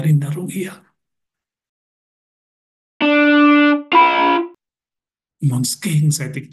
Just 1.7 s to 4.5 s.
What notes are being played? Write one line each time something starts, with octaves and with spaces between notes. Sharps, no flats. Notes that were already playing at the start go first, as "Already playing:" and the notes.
D4
F4 B5